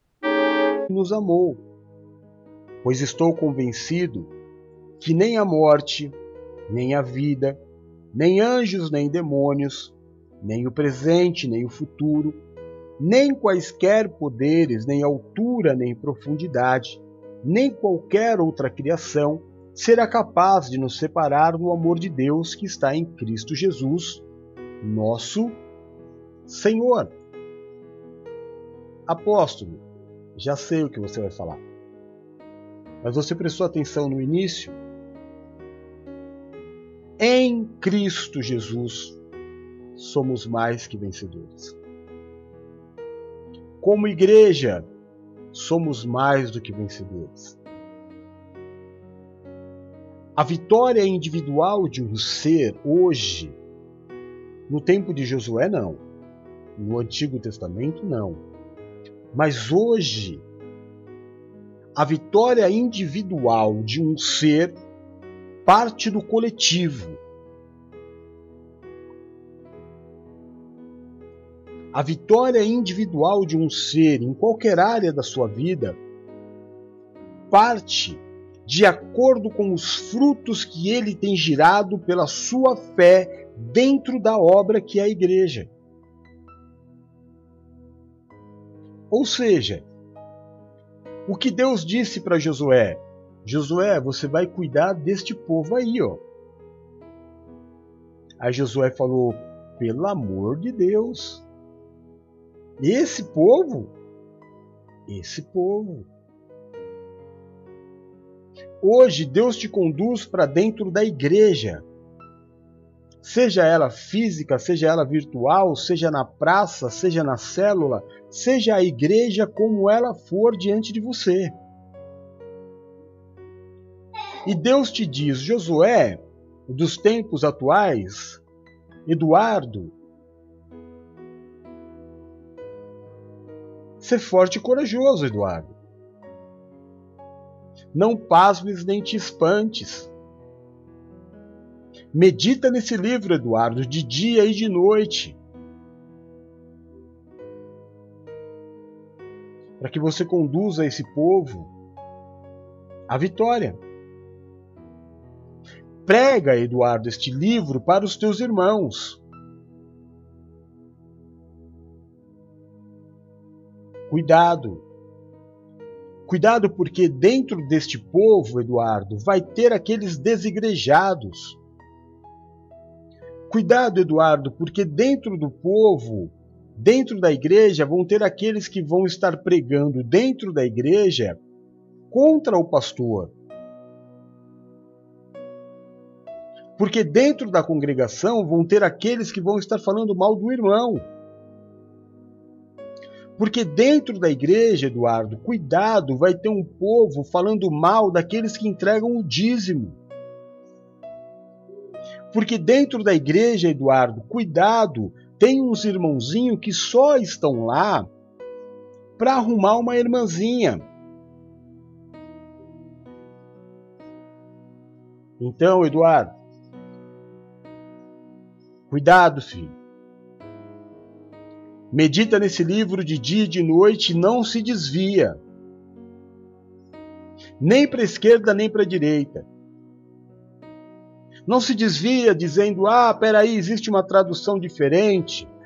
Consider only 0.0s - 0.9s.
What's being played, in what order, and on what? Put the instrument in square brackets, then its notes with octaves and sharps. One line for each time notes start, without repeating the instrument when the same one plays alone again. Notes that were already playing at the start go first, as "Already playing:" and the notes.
[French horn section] A3 C#4 G#4 [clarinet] D#4 [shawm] G4 [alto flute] C#5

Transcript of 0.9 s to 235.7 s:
nos amou. Pois estou convencido que nem a morte, nem a vida, nem anjos, nem demônios, nem o presente, nem o futuro, nem quaisquer poderes, nem altura, nem profundidade, nem qualquer outra criação será capaz de nos separar do amor de Deus que está em Cristo Jesus, nosso Senhor. Apóstolo, já sei o que você vai falar. Mas você prestou atenção no início? Em Cristo Jesus somos mais que vencedores. Como igreja, somos mais do que vencedores. A vitória individual de um ser hoje, no tempo de Josué, não. No Antigo Testamento, não. Mas hoje, a vitória individual de um ser parte do coletivo. A vitória individual de um ser em qualquer área da sua vida parte de acordo com os frutos que ele tem girado pela sua fé dentro da obra que é a igreja. Ou seja, o que Deus disse para Josué? Josué, você vai cuidar deste povo aí, ó. Aí Josué falou: pelo amor de Deus, esse povo, esse povo. Hoje Deus te conduz para dentro da igreja. Seja ela física, seja ela virtual, seja na praça, seja na célula, seja a igreja como ela for diante de você. E Deus te diz, Josué, dos tempos atuais, Eduardo, ser forte e corajoso, Eduardo. Não pasmes nem te espantes. Medita nesse livro, Eduardo, de dia e de noite. para que você conduza esse povo à vitória. Prega, Eduardo, este livro para os teus irmãos. Cuidado. Cuidado, porque dentro deste povo, Eduardo, vai ter aqueles desigrejados. Cuidado, Eduardo, porque dentro do povo Dentro da igreja vão ter aqueles que vão estar pregando dentro da igreja contra o pastor. Porque dentro da congregação vão ter aqueles que vão estar falando mal do irmão. Porque dentro da igreja, Eduardo, cuidado, vai ter um povo falando mal daqueles que entregam o dízimo. Porque dentro da igreja, Eduardo, cuidado, tem uns irmãozinhos que só estão lá para arrumar uma irmãzinha. Então, Eduardo, cuidado, filho. Medita nesse livro de dia e de noite e não se desvia. Nem para a esquerda, nem para a direita. Não se desvia dizendo, ah, peraí, existe uma tradução diferente.